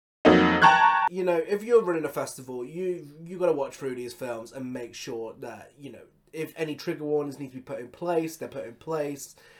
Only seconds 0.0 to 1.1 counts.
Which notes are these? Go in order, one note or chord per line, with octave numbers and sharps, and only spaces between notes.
F2 F#3 A#3 D#4
G5 A5 A#5 C#6 F#6 G#6